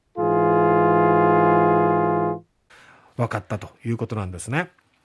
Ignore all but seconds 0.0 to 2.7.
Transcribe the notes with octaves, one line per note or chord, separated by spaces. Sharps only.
G#2 E3 F4 G#4